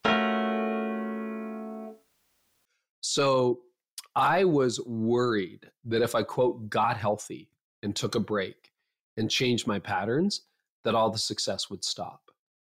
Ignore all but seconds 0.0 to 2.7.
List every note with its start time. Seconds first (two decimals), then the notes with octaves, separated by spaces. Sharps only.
0.05 A3 C#4 F4 F#4 A#4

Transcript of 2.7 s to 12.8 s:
So I was worried that if I quote got healthy and took a break and changed my patterns, that all the success would stop.